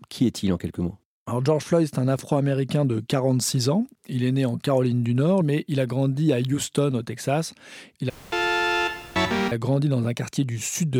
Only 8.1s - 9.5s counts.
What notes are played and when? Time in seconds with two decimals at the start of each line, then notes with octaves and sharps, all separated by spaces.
8.32 F4 A4
9.16 F#2 E4 C#5 A5 B5
9.31 G3 A#3